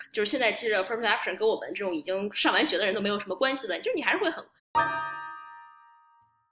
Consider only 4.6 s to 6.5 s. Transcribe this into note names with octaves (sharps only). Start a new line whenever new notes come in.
A#5 D6 D#6 G6 A6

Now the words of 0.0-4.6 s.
就是现在其实 affirmative action 跟我们这种已经上完学的人都没有什么关系的，就是你还是会很